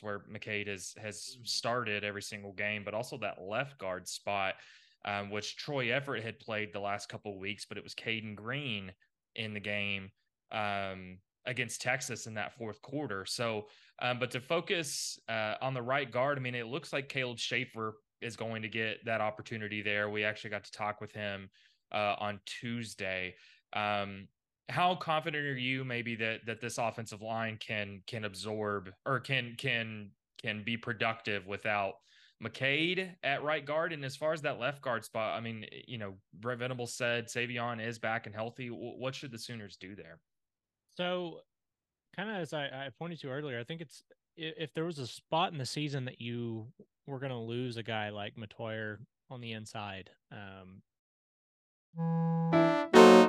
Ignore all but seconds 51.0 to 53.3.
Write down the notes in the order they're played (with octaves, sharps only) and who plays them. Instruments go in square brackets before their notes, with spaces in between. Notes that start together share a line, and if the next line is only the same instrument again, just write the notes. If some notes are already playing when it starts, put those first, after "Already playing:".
[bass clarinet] E3
[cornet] D4 [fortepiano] E4
[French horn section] F#3 [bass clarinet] A#3 [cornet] D#4 [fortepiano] F#4 A4 C5